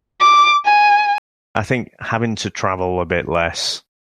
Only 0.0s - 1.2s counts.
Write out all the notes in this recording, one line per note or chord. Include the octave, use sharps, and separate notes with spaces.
D6
G#5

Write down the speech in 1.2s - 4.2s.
I think having to travel a bit less.